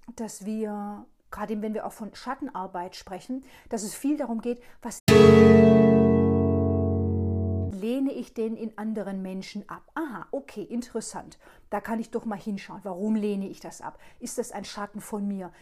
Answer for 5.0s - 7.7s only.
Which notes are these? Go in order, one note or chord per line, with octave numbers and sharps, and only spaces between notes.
F#2 C#3 A3 E4 E5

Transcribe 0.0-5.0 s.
dass wir gerade wenn wir auch von Schattenarbeit sprechen, dass es viel darum geht, was